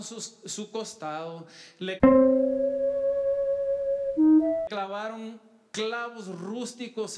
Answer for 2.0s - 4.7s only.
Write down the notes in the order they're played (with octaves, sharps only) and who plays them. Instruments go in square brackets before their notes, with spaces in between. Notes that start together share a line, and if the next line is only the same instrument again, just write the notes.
[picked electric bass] C4 [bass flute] C#5
[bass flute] D#4
E5